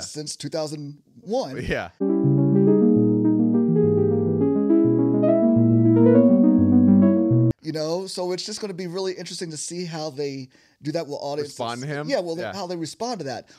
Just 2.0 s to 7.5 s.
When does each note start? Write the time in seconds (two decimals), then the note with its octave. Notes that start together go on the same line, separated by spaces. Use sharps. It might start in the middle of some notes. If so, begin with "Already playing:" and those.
Already playing: G3 C#4 G4
2.09 E4
2.24 C#3
2.38 C#4
2.52 G3 G4
2.67 D#4 G#4
2.81 A#3
2.96 A#2
3.10 A#2
3.25 D#4
3.39 A#3
3.54 A#3 G4
3.68 E3
3.76 G#4
3.83 G#2
3.97 G#2 G4
4.11 A#3
4.26 E3
4.41 C#4 G#4
4.55 G#3
4.69 E4
4.84 B2
4.98 C#4
5.13 G#3
5.23 D#5
5.28 E4 E5
5.42 A#3
5.56 A#2
5.71 A#2
5.85 E4
5.96 A#3 A#4
6.06 B4
6.14 B3 C#5
6.29 G3
6.43 D#4
6.58 G2
6.72 B3
6.87 G3
7.02 E4 C#5
7.16 A#3
7.30 B2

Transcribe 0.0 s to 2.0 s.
since 2001. Yeah.